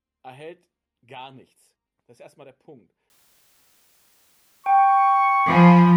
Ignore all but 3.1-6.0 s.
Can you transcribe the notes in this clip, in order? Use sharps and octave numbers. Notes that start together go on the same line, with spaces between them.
G5 C#6
F3 G#5 B5 D6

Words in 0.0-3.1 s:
erhält gar nichts. Das ist erstmal der Punkt.